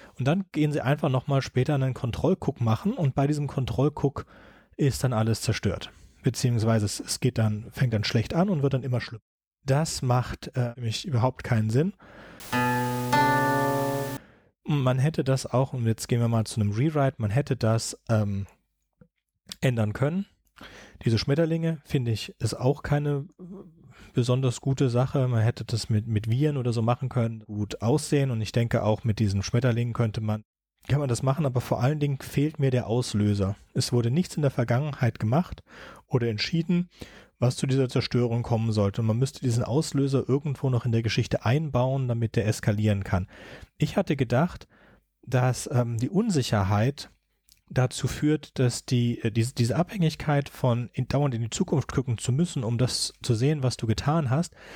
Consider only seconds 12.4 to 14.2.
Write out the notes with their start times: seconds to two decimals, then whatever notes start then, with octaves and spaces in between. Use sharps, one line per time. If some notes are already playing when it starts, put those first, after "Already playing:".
12.52 B2
13.12 C#3 D4